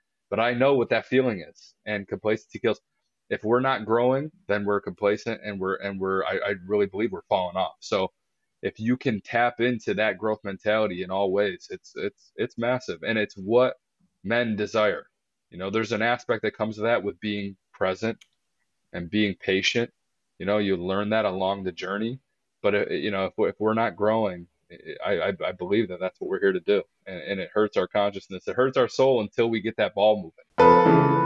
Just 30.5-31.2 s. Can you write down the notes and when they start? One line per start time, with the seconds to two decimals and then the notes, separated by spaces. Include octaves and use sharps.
30.58 F2 A4 B4
30.85 C#3 E3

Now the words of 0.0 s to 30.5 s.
But I know what that feeling is, and complacency kills if we're not growing, then we're complacent and we're and we're I, I really believe we're falling off. So if you can tap into that growth mentality in all ways, it's it's it's massive and it's what men desire. You know, there's an aspect that comes to that with being present and being patient. You know, you learn that along the journey. But uh, you know, if, if we're not growing, I, I, I believe that that's what we're here to do, and, and it hurts our consciousness. It hurts our soul until we get that ball moving.